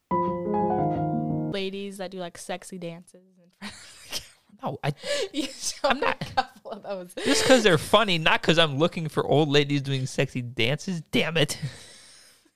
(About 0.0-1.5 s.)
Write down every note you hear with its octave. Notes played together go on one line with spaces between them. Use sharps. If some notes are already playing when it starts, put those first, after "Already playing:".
F3 B5
F3
G#3
G#5
F3
F#5
D#3 F5
D#3 F5
A#3
D#3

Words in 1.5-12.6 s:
ladies that do like sexy dances. In front of no, I. You I'm not- a couple of those. just because they're funny, not because I'm looking for old ladies doing sexy dances. Damn it.